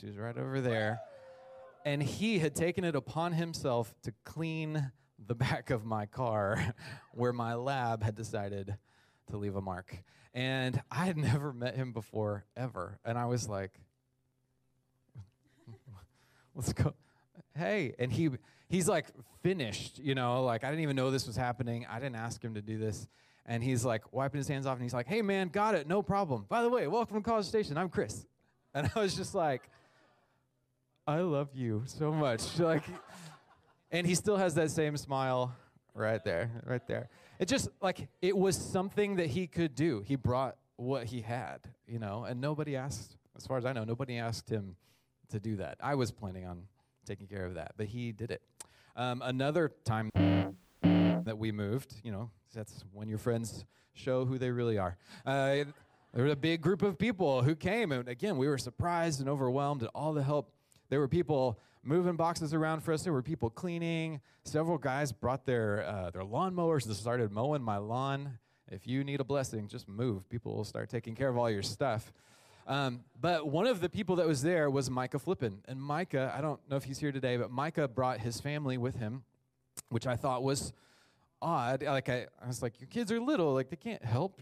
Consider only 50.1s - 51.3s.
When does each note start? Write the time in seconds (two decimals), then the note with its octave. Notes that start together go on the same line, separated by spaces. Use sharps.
50.16 G2 F3 D4
50.84 G2 F3 D4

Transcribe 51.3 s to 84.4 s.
that we moved, you know, that's when your friends show who they really are. Uh, there was a big group of people who came, and again, we were surprised and overwhelmed at all the help there were people moving boxes around for us. There were people cleaning. Several guys brought their uh, their lawnmowers and started mowing my lawn. If you need a blessing, just move. People will start taking care of all your stuff. Um, but one of the people that was there was Micah Flippin. And Micah, I don't know if he's here today, but Micah brought his family with him, which I thought was odd. Like I, I was like, your kids are little, like they can't help,